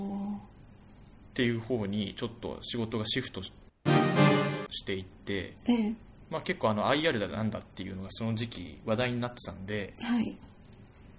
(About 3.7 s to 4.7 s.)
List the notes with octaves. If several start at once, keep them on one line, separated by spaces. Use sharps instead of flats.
D3 F3 A#3 D#4 G4
D3 G3 D4 G#4 C5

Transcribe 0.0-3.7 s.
ていう方にちょっと仕事がシフトし